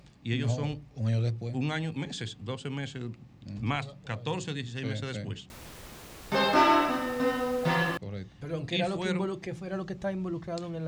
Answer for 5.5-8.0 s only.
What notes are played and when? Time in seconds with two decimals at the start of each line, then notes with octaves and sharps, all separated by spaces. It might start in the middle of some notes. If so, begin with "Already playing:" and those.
6.32 G3 C5
6.53 D4 E4 F#4
6.88 B3
7.20 B3
7.65 E3